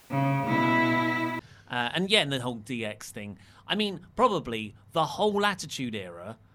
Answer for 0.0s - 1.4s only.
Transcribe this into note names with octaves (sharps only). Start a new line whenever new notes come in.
C#3
B2 E4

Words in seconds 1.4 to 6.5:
Uh, and yeah, and the whole DX thing. I mean, probably the whole Attitude Era